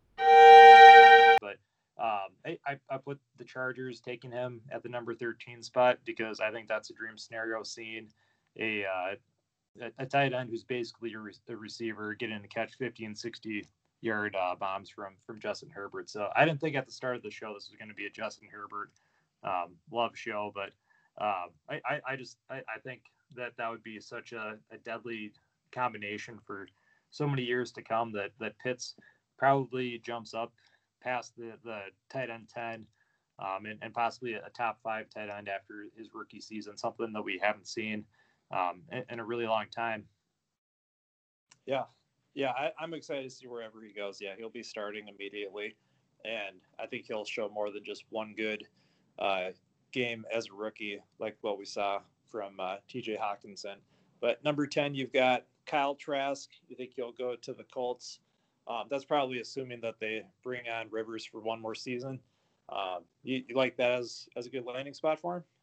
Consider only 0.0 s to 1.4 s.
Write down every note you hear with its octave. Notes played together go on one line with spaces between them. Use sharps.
A#4 G5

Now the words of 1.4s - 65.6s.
But um, I, I put the Chargers taking him at the number 13 spot because I think that's a dream scenario. Seeing a uh, a, tight end who's basically a, re- a receiver getting to catch 50 and 60 yard uh, bombs from from Justin Herbert. So I didn't think at the start of the show this was going to be a Justin Herbert um, love show, but uh, I, I, I just I, I, think that that would be such a, a, deadly combination for so many years to come that that Pitts probably jumps up past the the tight end ten. Um, and, and, possibly a top five tight end after his rookie season, something that we haven't seen um, in, in, a really long time. Yeah, yeah, I, am excited to see wherever he goes. Yeah, he'll be starting immediately, and I think he'll show more than just one good uh, game as a rookie, like what we saw from uh, T.J. Hockenson. But number ten, you've got Kyle Trask. You think he'll go to the Colts? Um, that's probably assuming that they bring on Rivers for one more season. Um, you, you, like that as as a good landing spot for him?